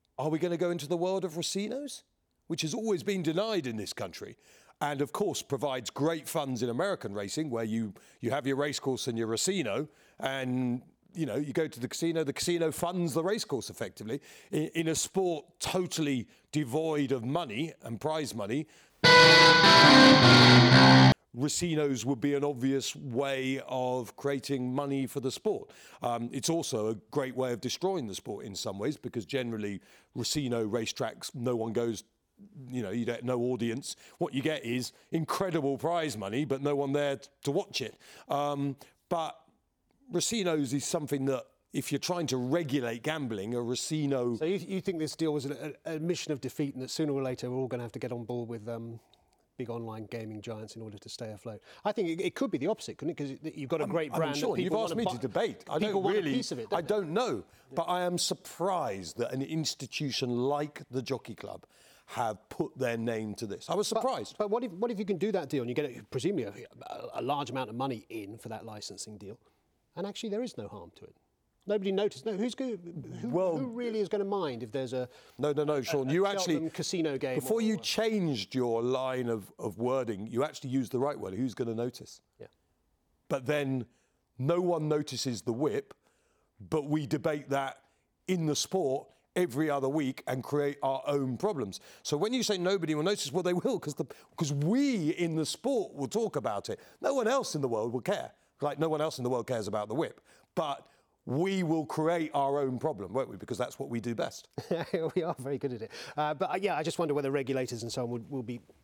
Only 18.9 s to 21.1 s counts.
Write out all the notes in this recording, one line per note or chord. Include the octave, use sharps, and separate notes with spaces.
D#3 B4
G3 E4
D3 C4
B2 F4
C2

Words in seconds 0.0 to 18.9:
are we going to go into the world of racinos, which has always been denied in this country, and of course provides great funds in American racing, where you you have your racecourse and your racino, and you know you go to the casino, the casino funds the racecourse effectively in, in a sport totally devoid of money and prize money.